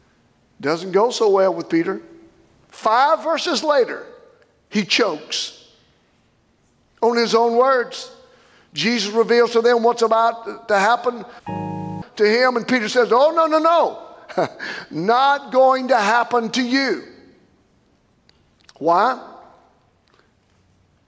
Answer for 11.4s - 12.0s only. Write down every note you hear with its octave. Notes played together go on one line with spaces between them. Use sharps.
G#1 G#2 D#3 F#3 G#5 A#5